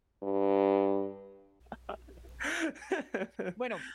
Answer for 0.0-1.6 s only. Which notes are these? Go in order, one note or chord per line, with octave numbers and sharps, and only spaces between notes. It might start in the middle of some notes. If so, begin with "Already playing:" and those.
G2